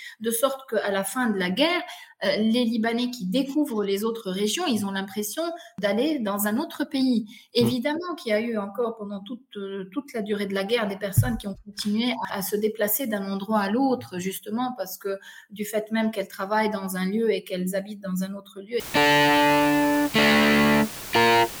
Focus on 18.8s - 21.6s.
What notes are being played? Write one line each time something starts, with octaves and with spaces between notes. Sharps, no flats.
D4 A4
A3 D4
F4 A#4